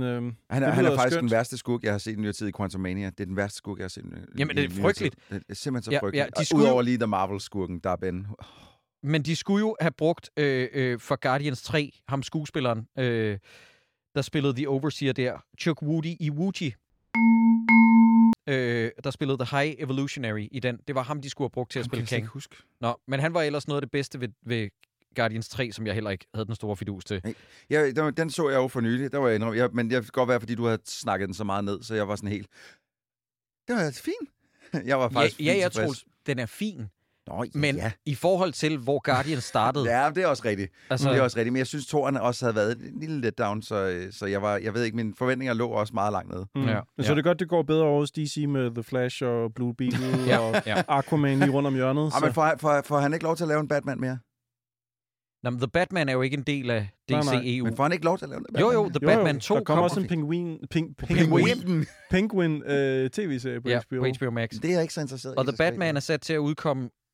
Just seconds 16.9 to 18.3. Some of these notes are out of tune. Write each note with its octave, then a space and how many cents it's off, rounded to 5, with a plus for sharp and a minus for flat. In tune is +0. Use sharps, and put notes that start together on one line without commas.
A#3 -40
A#3 -45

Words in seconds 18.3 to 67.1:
øh, der spillede The High Evolutionary i den. Det var ham, de skulle have brugt til at spille Kang. huske. Nå, men han var ellers noget af det bedste ved, ved Guardians 3, som jeg heller ikke havde den store fidus til. Ja, den, den så jeg jo for nylig. Der var jeg indrømme. Jeg, men jeg kan godt være, fordi du havde snakket den så meget ned, så jeg var sådan helt... Det var fint. Jeg var Ja, faktisk ja fint jeg tror, den er fin. Nå, ja, Men ja. i forhold til, hvor Guardians startede, Ja, det er også rigtigt. altså, Det er også rigtigt. Men jeg synes, toren også havde været en lille letdown, så, øh, så jeg, var, jeg ved ikke, mine forventninger lå også meget langt nede. mm. Ja, så ja. er det godt, det går bedre over hos DC med The Flash og Blue Beetle ja, og ja. Aquaman lige rundt om hjørnet. Ah, men får, får, får han ikke lov til at lave en Batman mere? Nå, men The Batman er jo ikke en del af Nej, nej. DCEU. Men får han ikke lov til at lave en Jo, Batman jo? The Batman 2 der kommer også en penguin, ping, Penguin. penguin, øh, tv-serie på ja, HBO. på HBO Max. Det er jeg ikke så interesseret Og i. The så skal jeg Batman er sat til at udkomme